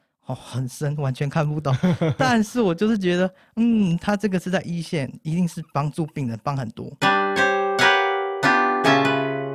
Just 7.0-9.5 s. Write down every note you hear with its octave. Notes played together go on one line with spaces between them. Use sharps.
G3 D4 B4
G4 C5 C#5
G4 A#4 B4 C#5 F5 F#5
B3 D4 F4 G4
A#2 C#3 C#4 F4 E5 A5
B4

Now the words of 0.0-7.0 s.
哦，很深，完全看不懂。但是我就是觉得，嗯，他这个是在一线，一定是帮助病人帮很多。